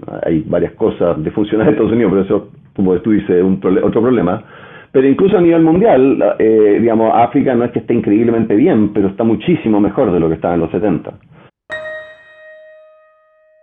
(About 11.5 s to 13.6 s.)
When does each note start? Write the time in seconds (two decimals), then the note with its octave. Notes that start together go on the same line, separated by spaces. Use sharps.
11.70 D#5 A#6